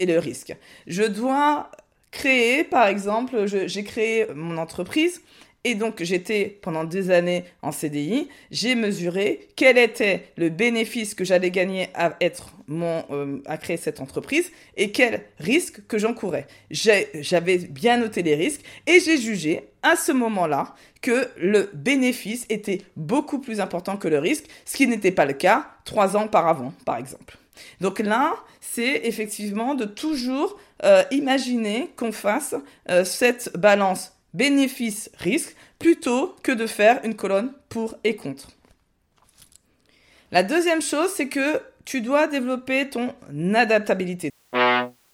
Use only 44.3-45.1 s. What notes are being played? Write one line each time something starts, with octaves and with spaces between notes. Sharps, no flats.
B2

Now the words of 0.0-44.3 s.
et le risque. Je dois créer par exemple, j'ai créé mon entreprise et donc, j'étais pendant des années en CDI. J'ai mesuré quel était le bénéfice que j'allais gagner à être mon, euh, à créer cette entreprise et quel risque que j'encourais. J'avais bien noté les risques et j'ai jugé à ce moment-là que le bénéfice était beaucoup plus important que le risque, ce qui n'était pas le cas trois ans auparavant, par exemple. Donc là, c'est effectivement de toujours euh, imaginer qu'on fasse euh, cette balance bénéfice-risque plutôt que de faire une colonne pour et contre. La deuxième chose, c'est que tu dois développer ton adaptabilité.